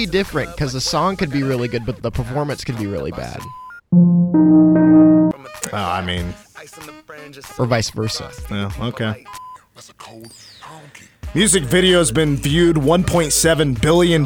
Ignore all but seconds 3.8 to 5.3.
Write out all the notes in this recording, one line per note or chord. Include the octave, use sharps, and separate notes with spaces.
F3
D#4
D#4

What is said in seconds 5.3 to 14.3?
Oh, I mean, or vice versa. yeah, okay. Music video has been viewed 1.7 billion